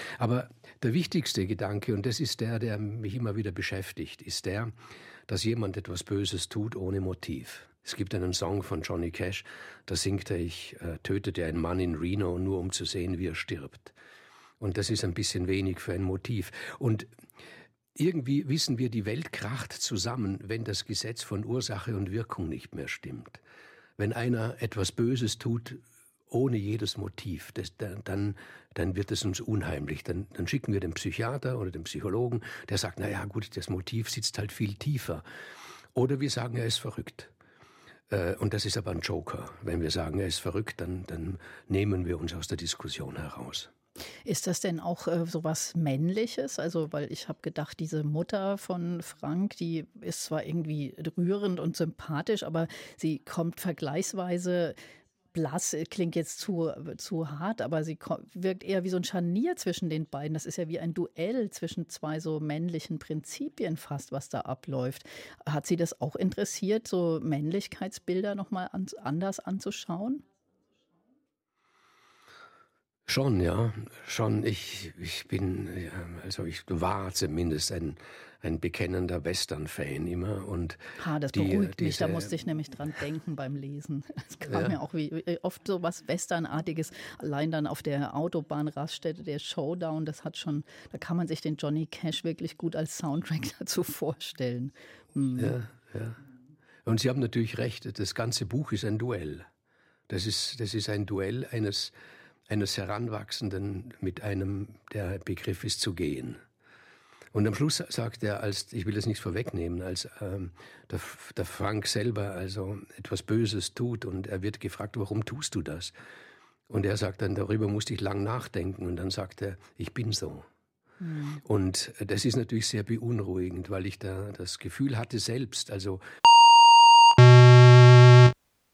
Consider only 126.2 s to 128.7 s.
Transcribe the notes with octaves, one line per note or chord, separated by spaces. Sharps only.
A#5
B2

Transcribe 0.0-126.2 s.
Aber der wichtigste Gedanke, und das ist der, der mich immer wieder beschäftigt, ist der, dass jemand etwas Böses tut ohne Motiv. Es gibt einen Song von Johnny Cash, da singt er, ich äh, tötete einen Mann in Reno, nur um zu sehen, wie er stirbt. Und das ist ein bisschen wenig für ein Motiv. Und irgendwie wissen wir, die Welt kracht zusammen, wenn das Gesetz von Ursache und Wirkung nicht mehr stimmt. Wenn einer etwas Böses tut, ohne jedes Motiv, das, dann, dann wird es uns unheimlich. Dann, dann schicken wir den Psychiater oder den Psychologen, der sagt, na ja, gut, das Motiv sitzt halt viel tiefer. Oder wir sagen, er ist verrückt. Äh, und das ist aber ein Joker. Wenn wir sagen, er ist verrückt, dann, dann nehmen wir uns aus der Diskussion heraus. Ist das denn auch äh, so was Männliches? Also, weil ich habe gedacht, diese Mutter von Frank, die ist zwar irgendwie rührend und sympathisch, aber sie kommt vergleichsweise blass, äh, klingt jetzt zu, zu hart, aber sie wirkt eher wie so ein Scharnier zwischen den beiden. Das ist ja wie ein Duell zwischen zwei so männlichen Prinzipien fast, was da abläuft. Hat Sie das auch interessiert, so Männlichkeitsbilder nochmal anders anzuschauen? Schon, ja, schon. Ich, ich bin, also ich war zumindest ein, ein bekennender Western-Fan immer. Und ha, das die, beruhigt diese, mich, da musste ich nämlich dran denken beim Lesen. Es kam ja. mir auch wie, oft so was Westernartiges. Allein dann auf der Autobahnraststätte, der Showdown, das hat schon, da kann man sich den Johnny Cash wirklich gut als Soundtrack dazu vorstellen. Hm. Ja, ja. Und Sie haben natürlich recht, das ganze Buch ist ein Duell. Das ist, das ist ein Duell eines eines Heranwachsenden mit einem, der Begriff ist, zu gehen. Und am Schluss sagt er, als ich will es nicht vorwegnehmen, als ähm, der, der Frank selber also etwas Böses tut und er wird gefragt, warum tust du das? Und er sagt dann, darüber musste ich lang nachdenken. Und dann sagt er, ich bin so. Und das ist natürlich sehr beunruhigend, weil ich da das Gefühl hatte selbst, also